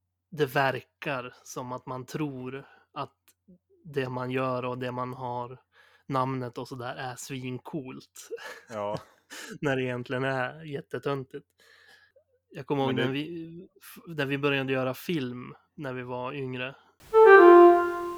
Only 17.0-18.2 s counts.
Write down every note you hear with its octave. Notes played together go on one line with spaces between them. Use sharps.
A4
G4
F4